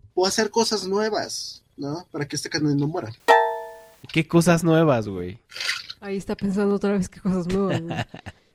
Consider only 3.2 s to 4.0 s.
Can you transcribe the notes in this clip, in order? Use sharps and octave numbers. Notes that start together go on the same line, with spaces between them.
A#4 E5 G5 A5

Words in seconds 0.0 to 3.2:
o hacer cosas nuevas, ¿no? Para que este canal no muera.